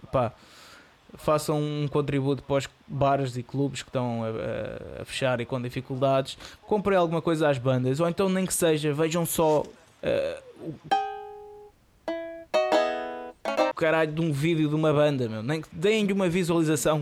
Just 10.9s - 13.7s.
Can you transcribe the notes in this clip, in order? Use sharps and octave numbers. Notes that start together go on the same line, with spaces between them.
G#4 G5
E4
F#4 D#5
B3 E4 G#4 A4 D#5
A3 C#4
C4 D#4 D5 G5 A#5